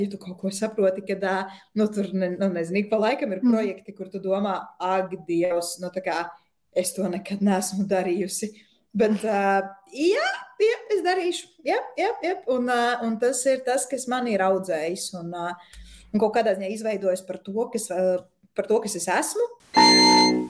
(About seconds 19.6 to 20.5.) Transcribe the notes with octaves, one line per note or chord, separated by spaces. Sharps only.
B1 A5 A#5 C7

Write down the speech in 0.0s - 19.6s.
ja tu kaut ko saproti, kad, nu, tur, nu, nezinu, pa laikam ir mm. projekti, kur tu domā, ak, Dievs, nu, tā kā es to nekad neesmu darījusi. Bet, uh, jā, jā, es darīšu. Jā, jā, jā. Un, uh, un tas ir tas, kas man ir audzējis un, uh, un kaut kādā ziņā izveidojis par to, kas, uh, par to, kas es esmu